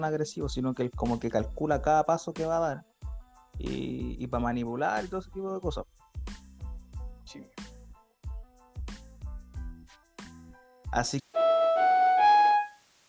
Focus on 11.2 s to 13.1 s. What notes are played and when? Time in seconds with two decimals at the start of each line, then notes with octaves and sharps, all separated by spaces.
11.36 E5
11.78 F#5
12.19 G#5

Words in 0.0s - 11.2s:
agresivo, sino que él como que calcula cada paso que va a dar y, para manipular y todo ese tipo de cosas. Así